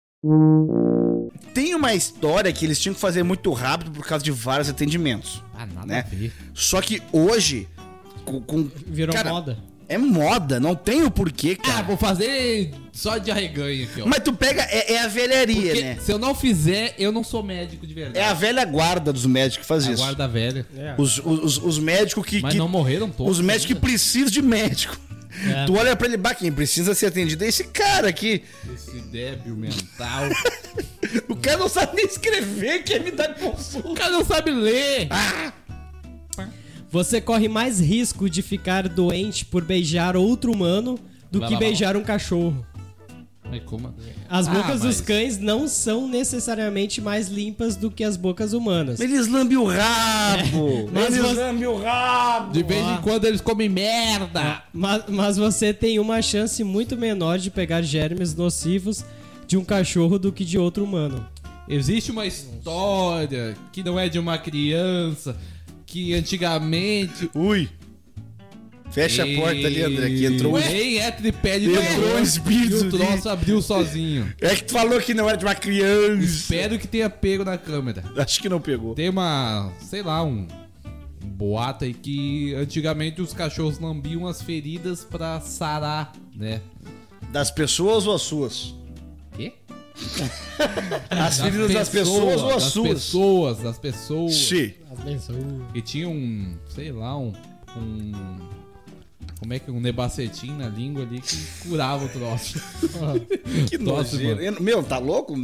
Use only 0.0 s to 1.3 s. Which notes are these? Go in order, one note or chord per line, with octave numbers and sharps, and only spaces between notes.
D#3
A#1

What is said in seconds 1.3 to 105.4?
tem uma história que eles tinham que fazer muito rápido por causa de vários atendimentos. Ah, nada Né? a ver. Só que hoje, com. com- Virou cara, moda. É moda, não tem o porquê, Ah, cara. vou fazer só de arreganho aqui, ó. Mas tu pega, é, é a velharia, Porque né? se eu não fizer, eu não sou médico de verdade. É a velha guarda dos médicos que faz A isso. guarda velha. É. Os, os, os médicos que. Mas que- não morreram todos. Os médicos que ainda. precisam de médico. É. Tu olha pra ele, bah, quem precisa ser atendido é esse cara aqui. Esse débil mental. O cara não sabe nem escrever, quer me dar o consulta. cara não sabe ler. Ah, Você corre mais risco de ficar doente por beijar outro humano do Vai que lá, beijar um cachorro. Como? As Ah, bocas dos mas- cães não são necessariamente mais limpas do que as bocas humanas. eles lambem o rabo. Mas eles você- lambem o rabo. De vez em quando eles comem merda. Mas, mas você tem uma chance muito menor de pegar germes nocivos de um cachorro do que de outro humano. Existe uma história que não é de uma criança que antigamente. Ui. Fecha a porta ali, André, que entrou um... Nem é tripé de Entrou um espírito E o troço abriu sozinho. É que tu falou que não era de uma criança. Espero que tenha pego na câmera. Acho que não pegou. Tem uma, sei lá, um, um boato aí que antigamente os cachorros lambiam as feridas pra sarar, né? Das pessoas ou as suas? As feridas das pessoas ou as das suas? pessoas, das pessoas. Sim. As pessoas. E tinha um, sei lá, um. um como é que um nebacetim na língua ali que curava o troço. Que nojeiro. Eu- Meu, tá louco?